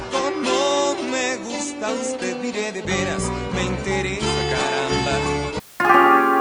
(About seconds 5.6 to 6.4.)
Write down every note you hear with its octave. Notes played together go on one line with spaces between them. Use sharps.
C#4 F4 G4 G#4